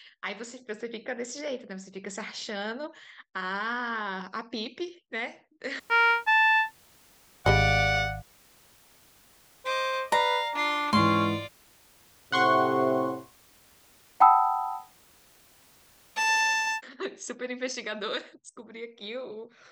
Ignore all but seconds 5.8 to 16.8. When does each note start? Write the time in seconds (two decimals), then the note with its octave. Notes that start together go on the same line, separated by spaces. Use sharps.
5.90 A#4
6.27 A5
7.46 G#1 D3 G3 G#3 D5 F5 F#5
9.66 C5 D#5 D6
10.12 B4 D5 F5 A#5
10.55 D4 F4 C6
10.93 G#2 E3 C#4 F4 D5 C6
12.32 A2 C3 F#5 C6 C#6
14.20 F#5 G5 A5 B5 D#6 E6
16.17 A5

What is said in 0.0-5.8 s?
Aí você, você fica desse jeito, né? Você fica se achando a, a Pipe, né?